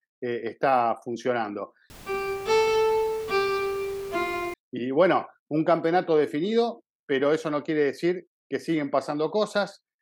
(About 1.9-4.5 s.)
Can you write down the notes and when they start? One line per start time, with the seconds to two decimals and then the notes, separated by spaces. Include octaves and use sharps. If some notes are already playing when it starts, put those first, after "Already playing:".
2.07 G4
2.47 A4
3.29 G4
4.12 F4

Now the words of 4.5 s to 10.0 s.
Y bueno, un campeonato definido, pero eso no quiere decir que siguen pasando cosas,